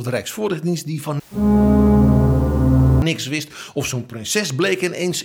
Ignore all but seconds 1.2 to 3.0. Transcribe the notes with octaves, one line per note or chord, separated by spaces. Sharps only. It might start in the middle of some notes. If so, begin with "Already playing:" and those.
D2 C3 G#3